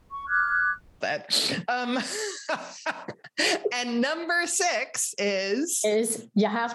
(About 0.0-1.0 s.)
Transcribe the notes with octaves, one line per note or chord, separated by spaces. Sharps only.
C#6
D6 F6 F#6 G#6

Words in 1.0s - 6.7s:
that. Um, and number six is is you have